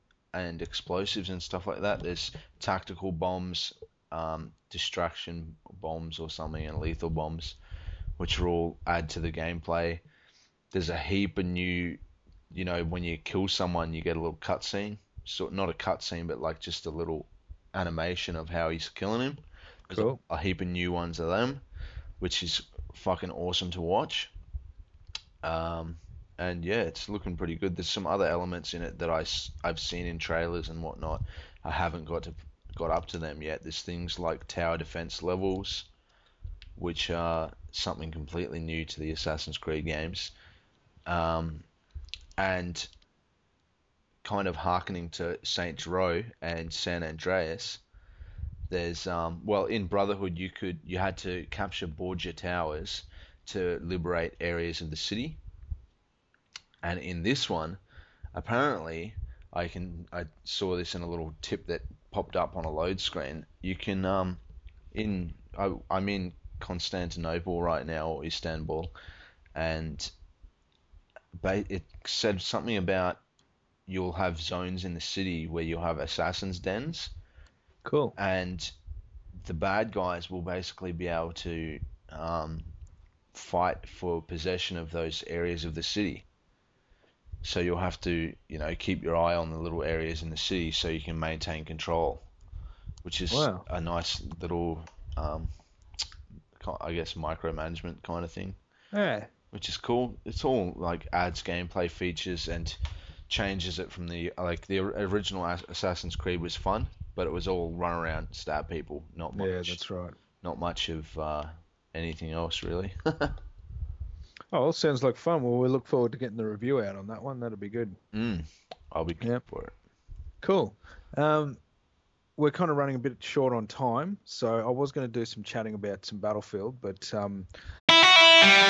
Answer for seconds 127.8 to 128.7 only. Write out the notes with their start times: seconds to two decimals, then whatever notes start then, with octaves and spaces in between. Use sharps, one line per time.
127.89 E4
128.03 F#4
128.16 E4
128.42 G3